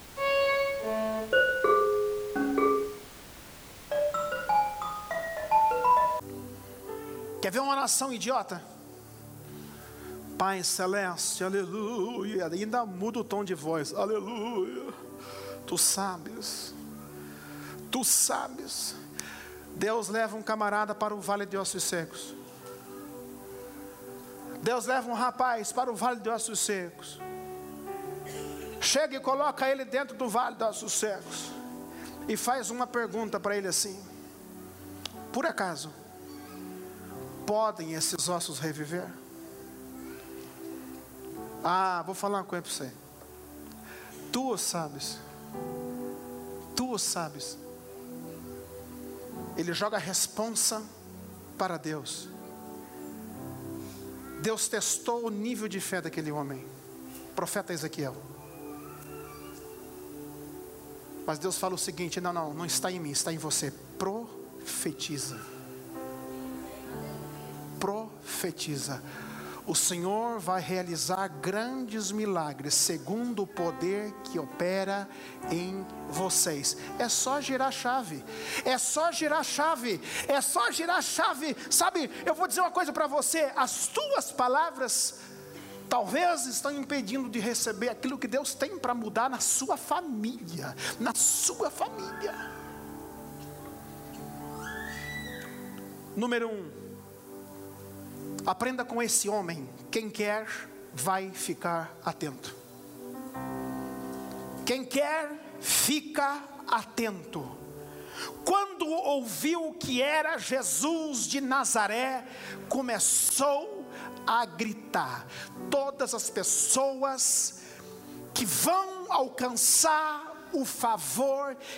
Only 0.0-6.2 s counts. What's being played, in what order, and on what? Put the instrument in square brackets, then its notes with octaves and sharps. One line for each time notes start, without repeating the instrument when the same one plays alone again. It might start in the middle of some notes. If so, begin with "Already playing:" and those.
[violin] C#5
A3
[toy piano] C5
G#4
C#4
G#4
D5
E6
C5
G#5
D#6
E5
D#5
A5
B4
B5
D#5